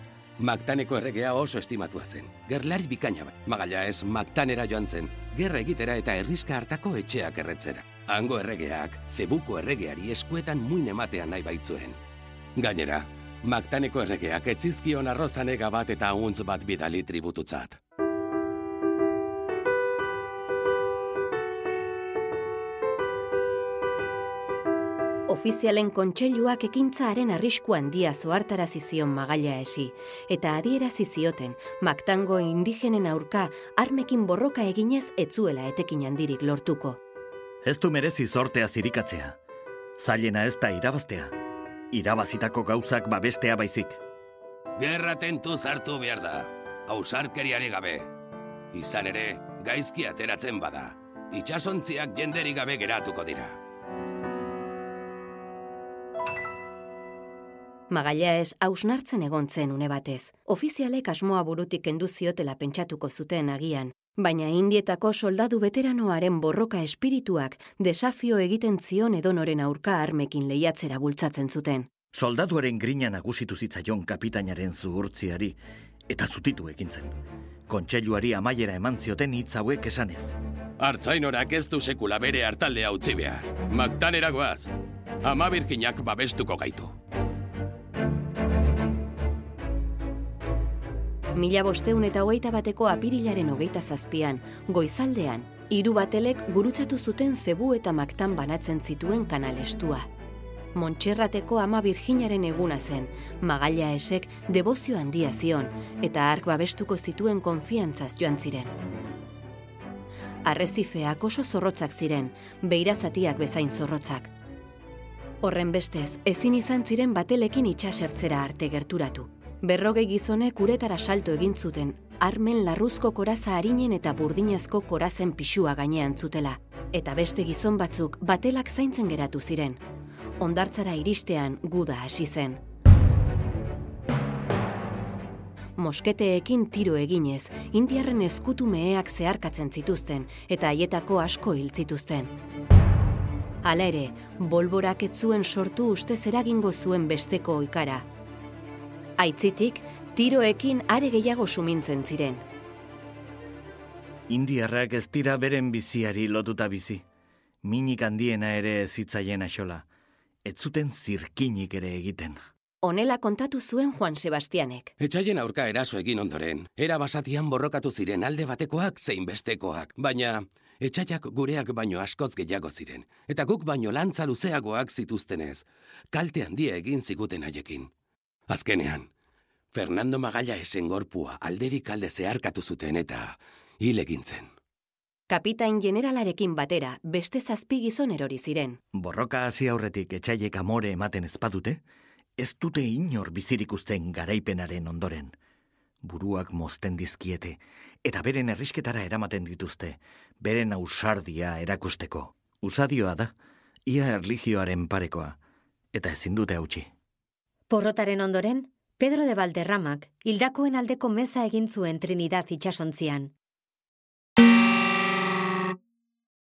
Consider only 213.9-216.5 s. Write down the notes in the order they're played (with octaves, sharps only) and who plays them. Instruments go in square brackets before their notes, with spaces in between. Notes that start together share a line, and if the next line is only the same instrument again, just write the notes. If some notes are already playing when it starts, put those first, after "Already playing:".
[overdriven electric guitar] F#3 G4 [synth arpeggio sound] A#3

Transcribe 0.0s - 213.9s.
Maktaneko erregea oso estimatua zen. Gerlari bikaina bai. Magaila ez maktanera joan zen. Gerra egitera eta herriska hartako etxeak erretzera. Hango erregeak, zebuko erregeari eskuetan muin ematean nahi baitzuen. Gainera, maktaneko erregeak etzizkion arrozanega bat eta untz bat bidali tribututzat. Ofizialen kontseiluak ekintzaaren arrisku handia zoartarazi zion magaila esi, eta adierazi zioten, maktango indigenen aurka armekin borroka eginez etzuela etekin handirik lortuko. Ez du merezi zortea zirikatzea. Zailena ez da irabaztea. Irabazitako gauzak babestea baizik. Gerra tentu zartu behar da, hausarkeriare gabe. Izan ere, gaizki ateratzen bada, itxasontziak jenderi gabe geratuko dira. Magaia ez hausnartzen egon zen une batez. Ofizialek asmoa burutik kendu ziotela pentsatuko zuten agian, baina indietako soldadu veteranoaren borroka espirituak desafio egiten zion edonoren aurka armekin lehiatzera bultzatzen zuten. Soldaduaren grina nagusitu zitzaion kapitainaren zuhurtziari eta zutitu egintzen. Kontseiluari amaiera eman zioten hitz hauek esanez. Artzainorak ez du sekula bere hartaldea utzi behar. Maktaneragoaz, ama birginak babestuko gaitu. Mila bosteun eta hogeita bateko apirilaren hogeita zazpian, goizaldean, hiru batelek gurutzatu zuten zebu eta maktan banatzen zituen kanalestua. Montxerrateko ama virginaren eguna zen, magaila esek debozio handia zion, eta ark babestuko zituen konfiantzaz joan ziren. Arrezifeak oso zorrotzak ziren, beirazatiak bezain zorrotzak. Horren bestez, ezin izan ziren batelekin itxasertzera arte gerturatu. Berrogei gizonek uretara salto egin zuten, armen larruzko koraza harinen eta burdinazko korazen pixua gainean zutela. Eta beste gizon batzuk batelak zaintzen geratu ziren. Ondartzara iristean guda hasi zen. Mosketeekin tiro eginez, indiarren eskutu meheak zeharkatzen zituzten eta haietako asko hil zituzten. Hala ere, bolborak etzuen sortu ustez eragingo zuen besteko ikara, Aitzitik, tiroekin are gehiago sumintzen ziren. Indiarrak ez dira beren biziari lotuta bizi. Minik handiena ere zitzaien axola. Ez zuten zirkinik ere egiten. Honela kontatu zuen Juan Sebastianek. Etxaien aurka eraso egin ondoren, era basatian borrokatu ziren alde batekoak zein bestekoak, baina etxaiak gureak baino askoz gehiago ziren, eta guk baino lantza luzeagoak zituztenez, kalte handia egin ziguten haiekin. Azkenean, Fernando Magalla esen gorpua alderik alde zeharkatu zuten eta hil egintzen. Kapitain generalarekin batera beste zazpi gizon erori ziren. Borroka hasi aurretik etxaiek amore ematen ezpadute, ez dute inor bizirik uzten garaipenaren ondoren. Buruak mozten dizkiete, eta beren errisketara eramaten dituzte, beren ausardia erakusteko. Usadioa da, ia erligioaren parekoa, eta ezin dute hautsi. Porrotaren ondoren, Pedro de Valderramak hildakoen aldeko meza egin zuen Trinidad itxasontzian.